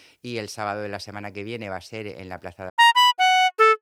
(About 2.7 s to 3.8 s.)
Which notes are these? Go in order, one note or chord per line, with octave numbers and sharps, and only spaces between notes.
A#5
B5
F#5
A4